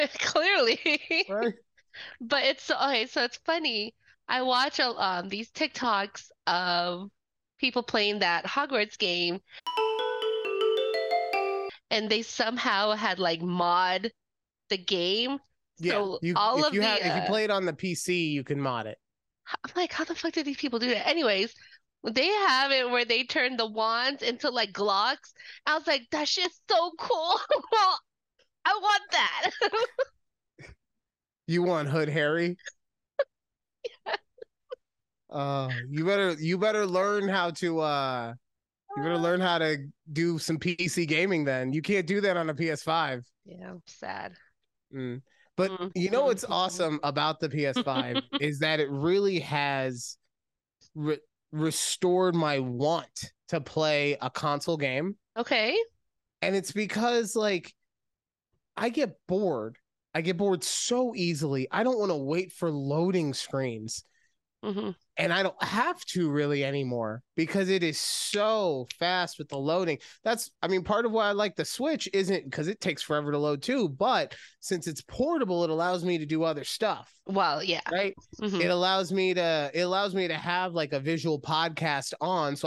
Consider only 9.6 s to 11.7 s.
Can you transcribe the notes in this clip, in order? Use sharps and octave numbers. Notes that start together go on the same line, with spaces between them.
B5
A4 A5
B4
A4
G4
A4
C5
E5
F5
G4 G5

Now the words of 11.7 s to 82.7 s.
and they somehow had like mod the game. Yeah. So you, all if of you the have, if uh, you play it on the PC, you can mod it. I'm like, how the fuck did these people do that? Anyways, they have it where they turn the wands into like Glocks. I was like, that shit's so cool. Well, I want that. You want Hood Harry? yeah. Uh, you better you better learn how to uh you better learn how to do some PC gaming then. You can't do that on a PS5. Yeah, I'm sad. Mm. But Mm, you know what's awesome about the PS5 is that it really has re- restored my want to play a console game. Okay. And it's because like I get bored. I get bored so easily. I don't want to wait for loading screens hmm and I don't have to really anymore because it is so fast with the loading. That's, I mean, part of why I like the Switch isn't because it takes forever to load too, but since it's portable, it allows me to do other stuff, Well, yeah. right? Mhm. It allows me to, it allows me to have like a visual podcast on so